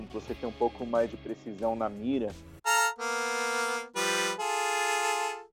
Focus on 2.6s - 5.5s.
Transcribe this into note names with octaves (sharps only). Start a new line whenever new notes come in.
A4 F5 A#5
A#3 B3
F3 G3 B4
F4 G#4 A4